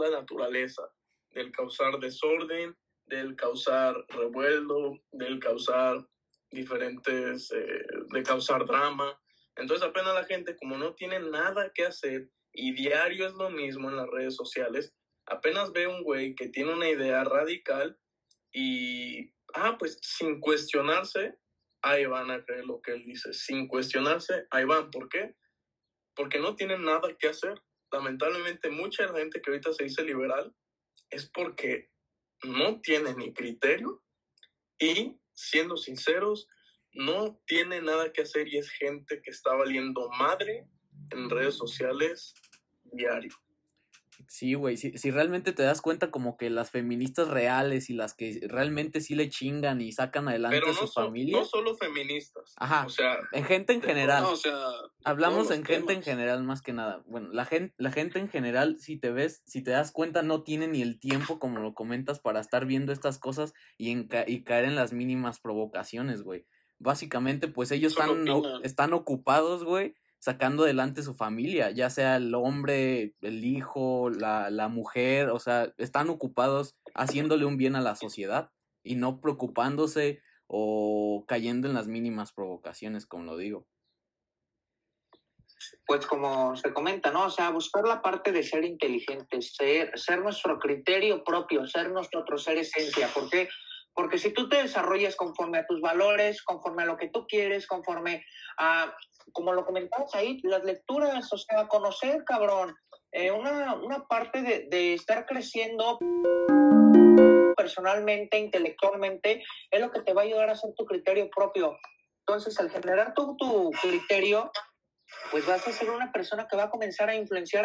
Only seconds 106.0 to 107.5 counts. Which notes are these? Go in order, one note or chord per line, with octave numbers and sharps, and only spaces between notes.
F4
C5
D4
A3
F4
C5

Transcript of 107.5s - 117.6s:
personalmente, intelectualmente, es lo que te va a ayudar a hacer tu criterio propio. Entonces, al generar tu, tu criterio, pues vas a ser una persona que va a comenzar a influenciar